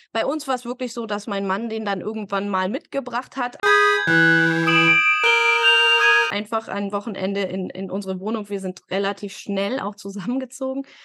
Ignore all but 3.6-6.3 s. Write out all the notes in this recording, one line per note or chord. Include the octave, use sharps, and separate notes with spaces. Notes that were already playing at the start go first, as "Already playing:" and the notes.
G#4 B5 D#6 G6 G#6
E3 F#6
D#6 D7 E7 F#7
A#4 F#6 G7
G6 F7
D#6 G#6 D#7 F7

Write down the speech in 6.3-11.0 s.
einfach ein Wochenende in, in unsere Wohnung. Wir sind relativ schnell auch zusammengezogen.